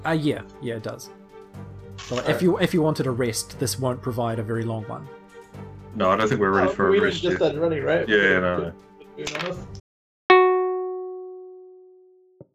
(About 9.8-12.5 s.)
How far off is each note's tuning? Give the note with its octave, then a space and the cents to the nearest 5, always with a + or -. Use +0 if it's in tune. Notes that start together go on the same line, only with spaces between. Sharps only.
F#4 -5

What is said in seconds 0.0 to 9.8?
Uh, yeah, yeah, it does. So like, if you if you wanted a rest, this won't provide a very long one. No, I don't think we're ready Oh, for we a didn't rest just yet. started running, right? Yeah, no, no. Being honest.